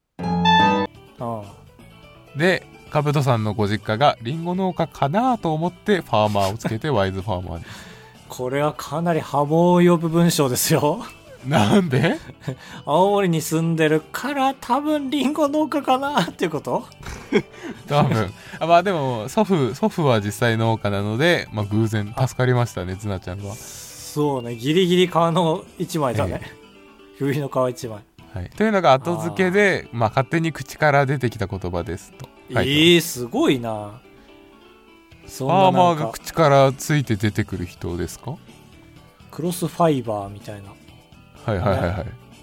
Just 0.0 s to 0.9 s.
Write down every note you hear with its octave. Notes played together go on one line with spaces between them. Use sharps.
F2 G#5
A5
G2 D#4 B4